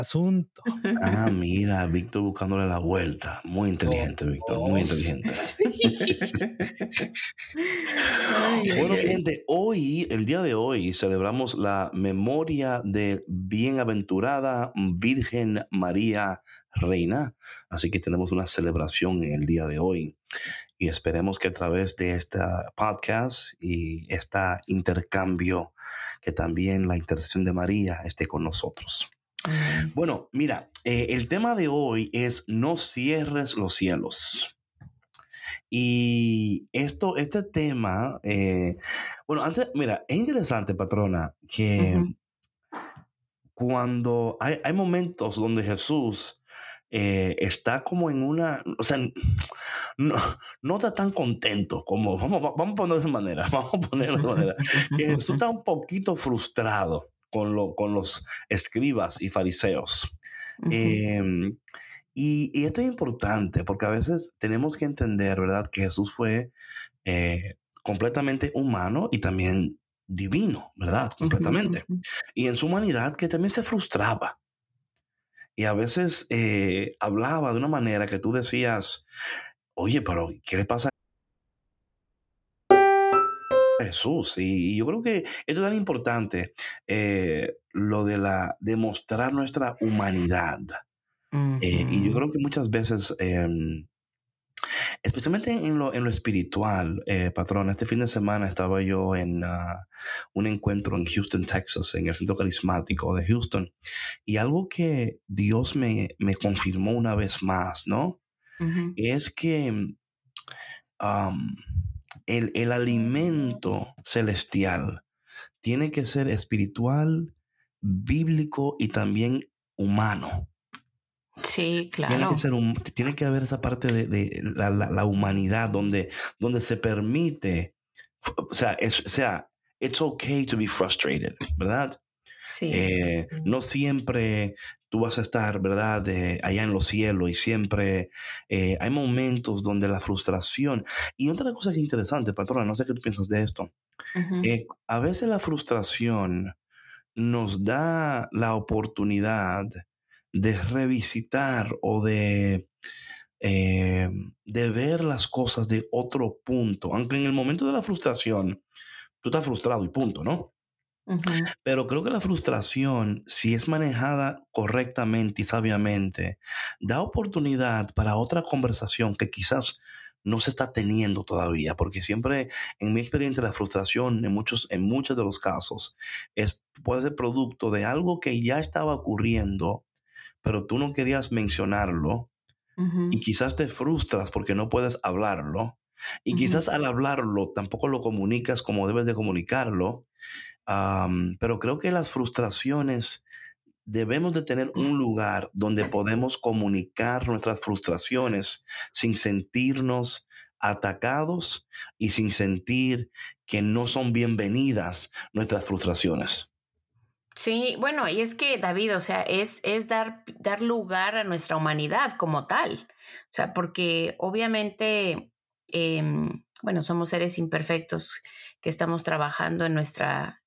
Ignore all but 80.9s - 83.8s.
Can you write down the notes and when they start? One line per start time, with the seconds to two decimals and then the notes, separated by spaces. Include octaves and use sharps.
82.71 G4
83.13 E6
83.51 C5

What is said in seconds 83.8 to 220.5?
a Jesús? Y, yo creo que esto es tan importante, eh, lo de la demostrar nuestra humanidad. Eh, y yo creo que muchas veces em, Especialmente en lo, en lo espiritual, eh, patrón. Este fin de semana estaba yo en ah, un encuentro en Houston, Texas, en el centro carismático de Houston. Y algo que Dios me, me confirmó una vez más, ¿no? Es que el, el alimento celestial tiene que ser espiritual, bíblico y también humano. Sí, claro. Tiene que, ser un, tiene que haber esa parte de, de la, la, la, humanidad donde, donde se permite, o sea, es, o sea, it's okay to be frustrated, ¿verdad? Sí. Eh, no siempre tú vas a estar, ¿verdad?, de allá en los cielos y siempre eh, hay momentos donde la frustración. Y otra cosa que es interesante, patrona, no sé qué tú piensas de esto. Uh -huh. eh, a veces la frustración nos da la oportunidad de revisitar o de, eh, de ver las cosas de otro punto. Aunque en el momento de la frustración, tú estás frustrado y punto, ¿no? Uh -huh. Pero creo que la frustración, si es manejada correctamente y sabiamente, da oportunidad para otra conversación que quizás no se está teniendo todavía, porque siempre, en mi experiencia, la frustración en muchos, en muchos de los casos es, puede ser producto de algo que ya estaba ocurriendo, pero tú no querías mencionarlo Uh -huh. y quizás te frustras porque no puedes hablarlo y quizás al hablarlo tampoco lo comunicas como debes de comunicarlo, pero creo que las frustraciones debemos de tener un lugar donde podemos comunicar nuestras frustraciones sin sentirnos atacados y sin sentir que no son bienvenidas nuestras frustraciones. Sí, bueno, y es que David, o sea, es, es dar, dar lugar a nuestra humanidad como tal. O sea, porque obviamente, eh, bueno, somos seres imperfectos que estamos trabajando en nuestra,